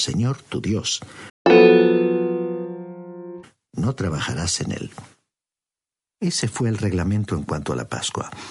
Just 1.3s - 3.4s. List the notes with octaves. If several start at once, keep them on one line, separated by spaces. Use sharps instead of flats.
F3 F#3 B3 A4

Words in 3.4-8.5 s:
No trabajarás en él. Ese fue el reglamento en cuanto a la Pascua.